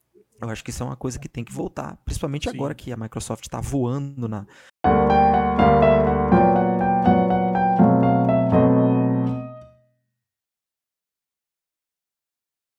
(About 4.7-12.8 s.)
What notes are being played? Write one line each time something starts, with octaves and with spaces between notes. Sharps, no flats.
D2 D3 G3 A#3 F#5
G5
F#5
D2 D3 G3 A#3 F5
E5
F#5
A#2 F#3 B3 G5
F#5
G5
A#2 F#3 B3 F#5
F#5
G5
B2 F#3 A3 C4 F5
F5
E5
B2 F#3 A3 C4 D#5